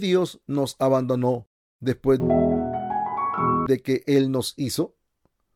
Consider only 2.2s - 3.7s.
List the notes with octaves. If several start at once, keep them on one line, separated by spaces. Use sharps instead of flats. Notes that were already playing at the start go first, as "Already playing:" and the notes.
Already playing: E1 E2 B2 G#3
E5
F#5
F#5
G#5
B5
C#6
B5
E6
E2 B2 G#3 C#6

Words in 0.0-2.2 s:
Dios nos abandonó después